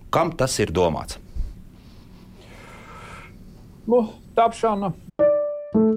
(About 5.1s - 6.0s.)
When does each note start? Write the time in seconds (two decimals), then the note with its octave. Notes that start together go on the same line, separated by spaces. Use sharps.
5.19 D5
5.74 A3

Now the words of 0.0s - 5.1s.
Kam tas ir domāts? Nu, tapšana,